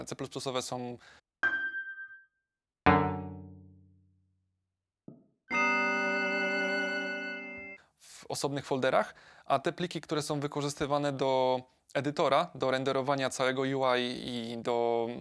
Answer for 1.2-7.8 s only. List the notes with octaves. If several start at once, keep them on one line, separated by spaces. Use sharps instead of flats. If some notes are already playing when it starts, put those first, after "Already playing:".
G6
F#2 D3
G3 B3 C#4 A#5 D#6 F#6 C7 E7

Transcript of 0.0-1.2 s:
C++ są